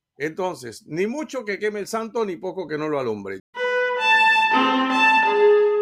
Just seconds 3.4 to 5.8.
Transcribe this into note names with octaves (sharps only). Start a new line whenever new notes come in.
B4
A5
C4
A5
G#4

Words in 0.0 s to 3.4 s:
Entonces, ni mucho que queme el santo, ni poco que no lo alumbre.